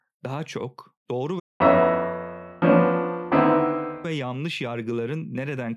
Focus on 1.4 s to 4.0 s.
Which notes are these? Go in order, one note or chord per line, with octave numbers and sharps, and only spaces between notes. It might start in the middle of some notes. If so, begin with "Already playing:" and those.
F2 B3 C#4 E4 E5 A#5
F3 B3 C#4 D4
D3 D#3 B3 C4 E4